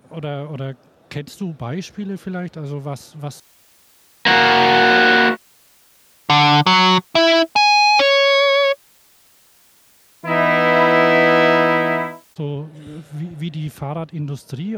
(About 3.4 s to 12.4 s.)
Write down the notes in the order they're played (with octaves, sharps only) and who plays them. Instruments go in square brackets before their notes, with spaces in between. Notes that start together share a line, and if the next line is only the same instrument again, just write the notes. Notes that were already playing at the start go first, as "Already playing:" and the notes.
[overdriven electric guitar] A#3 F#4
[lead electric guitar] D3
F#3
E4
G#5
C#5
[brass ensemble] E3 B3 D#4 E4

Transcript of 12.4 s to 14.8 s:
so, wie, wie die Fahrradindustrie